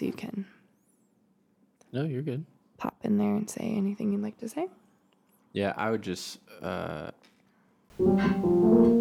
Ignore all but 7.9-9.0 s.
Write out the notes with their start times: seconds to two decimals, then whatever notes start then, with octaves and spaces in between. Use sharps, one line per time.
7.99 F#3
8.06 G3
8.24 G3
8.43 F3
8.62 A3
8.71 A#3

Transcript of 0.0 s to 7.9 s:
you can No, you're good. pop in there and say anything you'd like to say. Yeah, I would just uh